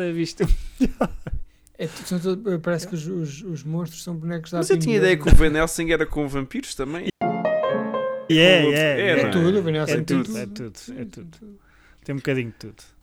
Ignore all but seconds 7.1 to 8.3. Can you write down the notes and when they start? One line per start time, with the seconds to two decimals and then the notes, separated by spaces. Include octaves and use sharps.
7.21 C#3 F3 A3 F5
7.45 D#5
7.63 C5
7.69 C#3 A3 C#5
7.94 C5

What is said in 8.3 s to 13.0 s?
É, com o- é, É não tudo, o Van É Helsing tem tudo, tudo. é tudo, é tudo. Tem um bocadinho de tudo.